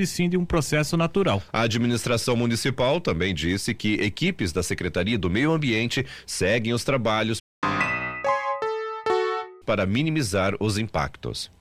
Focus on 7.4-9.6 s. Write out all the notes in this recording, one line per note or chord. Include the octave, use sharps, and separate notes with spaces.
G#1 G2 C6 D#6
B1 B6 D#7 E7
C#5 G#5 C6
A4
F#4 A4